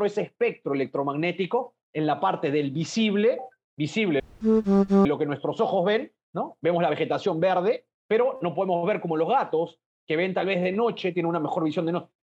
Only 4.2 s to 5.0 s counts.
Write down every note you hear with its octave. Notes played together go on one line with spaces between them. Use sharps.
A3
G3
G3